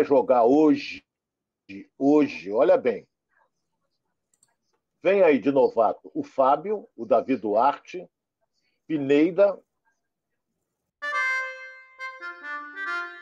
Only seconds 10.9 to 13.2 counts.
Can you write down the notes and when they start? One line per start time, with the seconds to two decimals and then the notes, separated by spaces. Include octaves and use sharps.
11.02 D5
11.13 C5
12.00 C5
12.21 F4
12.43 D4
12.76 G4
12.86 F4